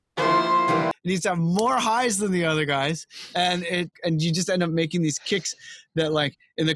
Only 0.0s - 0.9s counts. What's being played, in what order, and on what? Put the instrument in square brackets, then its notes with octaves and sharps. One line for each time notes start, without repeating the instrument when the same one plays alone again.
[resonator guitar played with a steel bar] F3 A#3 E4 [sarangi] C5
[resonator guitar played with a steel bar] C3 E3 G3 A#3 E4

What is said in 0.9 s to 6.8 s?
It needs to have more highs than the other guys. And it and you just end up making these kicks that like in the